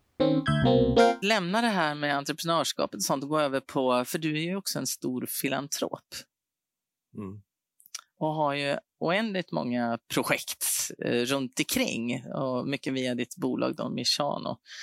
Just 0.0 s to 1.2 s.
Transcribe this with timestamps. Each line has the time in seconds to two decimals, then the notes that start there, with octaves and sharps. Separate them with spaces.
0.20 D#3 C4 C#4
0.46 D2 E5 G6 G#6
0.62 C2 B2 A#3 C4
0.97 A#3 C4 F4 A#4 F5 G5